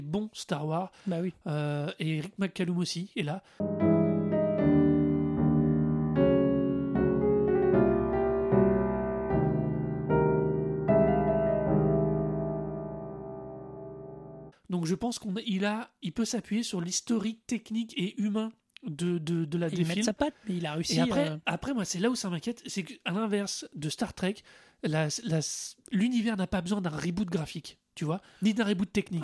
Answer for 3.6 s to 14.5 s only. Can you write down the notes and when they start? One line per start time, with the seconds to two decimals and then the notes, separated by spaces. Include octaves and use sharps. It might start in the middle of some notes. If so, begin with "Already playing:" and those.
Already playing: G2 E3 G#3 D#4
3.80 G2 E3 G#3 E4
4.32 D#4
4.58 D#2 D3 G3 D4
5.37 D#2 D3 G3
6.16 D2 C#3 F#3 C#4
6.95 D2 C#3 F#3 F#4
7.21 G#4
7.48 F#4
7.55 G4
7.62 F#4
7.73 C2 A#2 G3 F4
8.13 G4
8.52 C2 A#2 G3 F#4
9.30 D2 C3 D#3 G3 G4
10.09 D2 C3 D#3 G3 A#4
10.88 C2 C3 D#3 G#3 E5
11.08 F5
11.28 E5
11.47 D#5
11.66 C2 C3 D#3 G#3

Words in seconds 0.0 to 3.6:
bons Star Wars, Bah oui. euh, et Rick McCallum aussi est là.